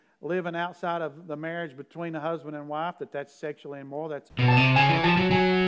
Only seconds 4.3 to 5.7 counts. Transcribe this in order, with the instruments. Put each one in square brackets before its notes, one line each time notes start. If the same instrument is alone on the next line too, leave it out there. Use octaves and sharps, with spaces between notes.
[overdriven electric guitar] B2
[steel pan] A5
[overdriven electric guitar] C3
[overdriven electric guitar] C#3 [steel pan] G#5
[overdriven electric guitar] E3
[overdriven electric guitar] F3 [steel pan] A5
[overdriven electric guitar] F#3
[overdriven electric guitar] F#3 [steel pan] G#5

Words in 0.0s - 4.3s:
living outside of the marriage between a husband and wife that that's sexually immoral, that's